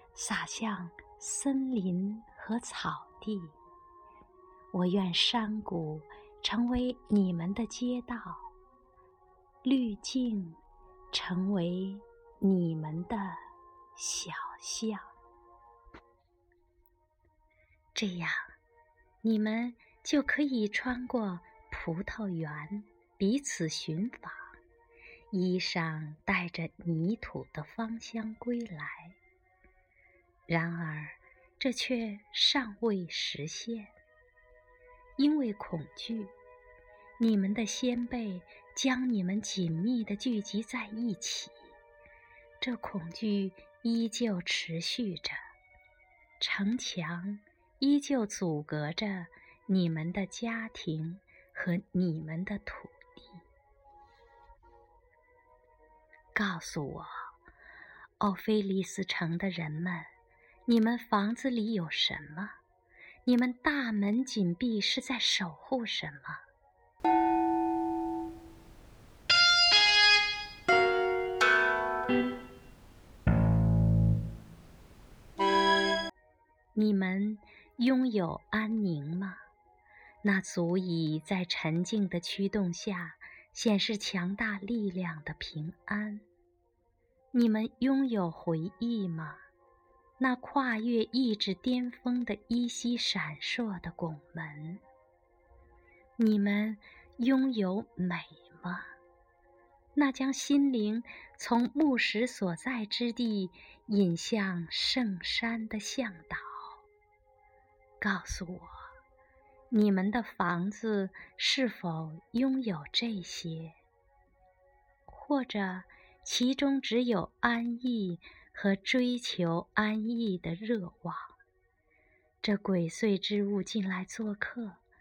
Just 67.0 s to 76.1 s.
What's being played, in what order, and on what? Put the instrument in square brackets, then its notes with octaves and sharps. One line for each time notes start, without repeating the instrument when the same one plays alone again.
[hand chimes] E4 F#5 A5
[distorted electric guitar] F5
G#4
[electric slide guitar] F#4 A#4 [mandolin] F5
[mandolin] A3 B3
[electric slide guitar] B3 G4
[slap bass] A1
[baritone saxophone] G3 [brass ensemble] E4 [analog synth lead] B5 [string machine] G#6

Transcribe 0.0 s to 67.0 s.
撒向森林和草地。我愿山谷成为你们的街道，绿径成为你们的小巷。这样，你们就可以穿过葡萄园，彼此寻访，衣裳带着泥土的芳香归来。然而，这却尚未实现，因为恐惧，你们的先辈将你们紧密地聚集在一起，这恐惧依旧持续着，城墙。依旧阻隔着你们的家庭和你们的土地。告诉我，奥菲利斯城的人们，你们房子里有什么？你们大门紧闭是在守护什么？